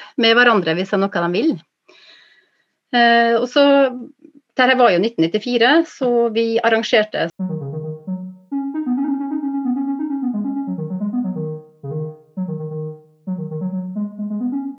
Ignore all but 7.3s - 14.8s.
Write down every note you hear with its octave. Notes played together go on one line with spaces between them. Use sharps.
F#3
D#3
C#3
D#3
D#3
F#3
C#4
D#4
B3
C#4
D#4
C#4
C#4
D#4
C#4
C#4
B3
C#4
C#4
D#4
C#4
B3
G#3
C#4
C#4
F#3
D#3
F#3
G#3
B3
F#3
D#3
C#3
D#3
F#3
D#3
D#3
D#3
F#3
D#3
D#3
F#3
F#3
G#3
G#3
G#3
B3
C#4